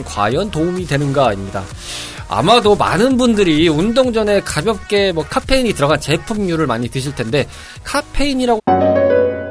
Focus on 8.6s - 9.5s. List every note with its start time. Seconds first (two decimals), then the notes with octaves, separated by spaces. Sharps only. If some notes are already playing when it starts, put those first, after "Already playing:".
8.67 F#2 F#3 F#5
8.81 D#5
8.96 C#5
9.10 B4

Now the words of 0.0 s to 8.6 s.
과연 도움이 되는가입니다. 아마도 많은 분들이 운동 전에 가볍게 뭐 카페인이 들어간 제품류를 많이 드실 텐데 카페인이라고